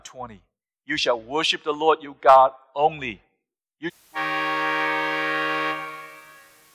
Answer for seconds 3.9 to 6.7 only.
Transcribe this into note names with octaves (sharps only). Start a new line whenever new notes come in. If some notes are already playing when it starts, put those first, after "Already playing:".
D#3 G4 A#4 C#5